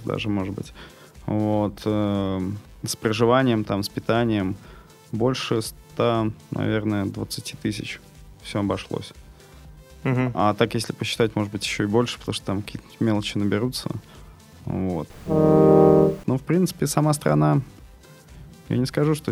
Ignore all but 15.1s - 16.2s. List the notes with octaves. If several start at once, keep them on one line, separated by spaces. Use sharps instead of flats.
F2 D#3 G3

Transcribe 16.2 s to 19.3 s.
Но, в принципе, сама страна, я не скажу, что